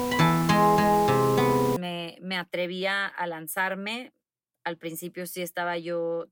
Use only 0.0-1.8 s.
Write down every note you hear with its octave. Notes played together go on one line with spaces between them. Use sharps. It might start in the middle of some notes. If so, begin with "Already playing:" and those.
Already playing: B3
B5
E3 A5
G#3 C6
G#3
C3
B3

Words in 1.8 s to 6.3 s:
me, me atrevía a lanzarme. Al principio sí estaba yo